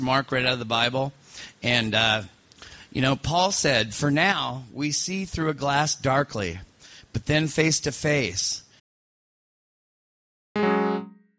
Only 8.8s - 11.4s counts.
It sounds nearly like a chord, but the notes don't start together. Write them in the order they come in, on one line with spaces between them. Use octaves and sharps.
G#3 G#4 F#3 C#4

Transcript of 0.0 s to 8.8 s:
Mark right out of the Bible. And, uh, you know, Paul said, For now we see through a glass darkly, but then face to face.